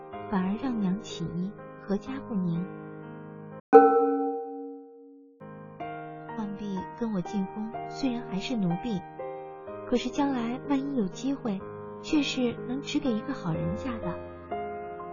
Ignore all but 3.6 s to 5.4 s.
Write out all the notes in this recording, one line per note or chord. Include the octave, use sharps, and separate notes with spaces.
C#4 A#4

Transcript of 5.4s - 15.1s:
浣碧跟我进宫，虽然还是奴婢，可是将来万一有机会，却是能指给一个好人家的。